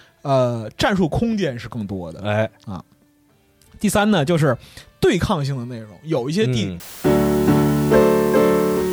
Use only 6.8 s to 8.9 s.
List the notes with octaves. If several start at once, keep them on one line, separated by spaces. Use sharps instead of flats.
D2 D3 F#3
D2 D3 F#3
F#3 A3 D4 A4 C5
F#3 A3 D4 A4 C5
F#3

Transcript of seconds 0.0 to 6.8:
呃战术空间是更多的。哎。啊，第三呢，就是对抗性的内容，有一些地、嗯。